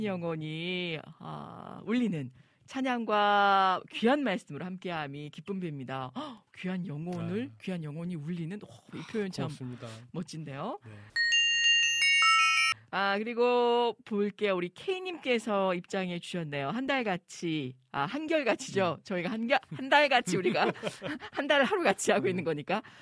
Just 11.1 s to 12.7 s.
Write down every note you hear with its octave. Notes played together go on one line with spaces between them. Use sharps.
A#6
F7
F7
E7
C#7
E6
D#7
D7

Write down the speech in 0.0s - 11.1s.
영혼이 아, 울리는 찬양과 귀한 말씀으로 함께함이 기쁨입니다. 헉, 귀한 영혼을 귀한 영혼이 울리는 오, 이 표현 참 고맙습니다. 멋진데요. 네.